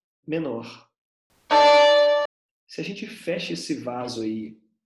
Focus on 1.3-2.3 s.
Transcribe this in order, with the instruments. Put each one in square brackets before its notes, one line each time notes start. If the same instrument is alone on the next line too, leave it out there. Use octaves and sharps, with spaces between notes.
[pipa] D#4 A4 A5 [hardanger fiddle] D5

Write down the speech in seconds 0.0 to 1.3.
menor.